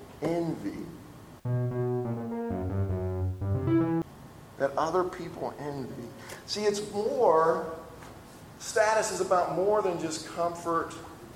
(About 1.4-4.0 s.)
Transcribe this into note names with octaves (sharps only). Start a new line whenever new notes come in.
B2
B2
A#2
A#2
A#3
F#2
G2
F#2
G2
C3
E4
E3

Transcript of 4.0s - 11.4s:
That other people envy. See, it's more, status is about more than just comfort